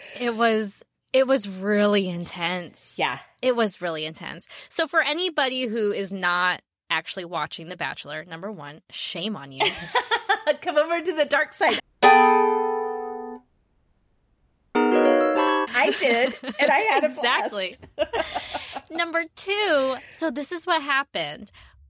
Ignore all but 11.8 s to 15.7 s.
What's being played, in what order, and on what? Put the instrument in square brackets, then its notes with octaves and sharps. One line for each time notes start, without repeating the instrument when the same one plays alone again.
[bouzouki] B3 G#4 A4 G5
[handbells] B3 D#4 G#4 A#4 A#5
F#4 A#4 B4 C#5 D#5
D#4 C#5 F5
E6
D#4 G4 C5 A5 B5 C#6
G4 C#6 G#6